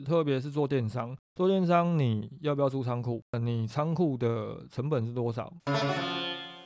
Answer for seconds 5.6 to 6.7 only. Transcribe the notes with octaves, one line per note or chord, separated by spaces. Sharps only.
C#3
A3
C#3
F#4
F3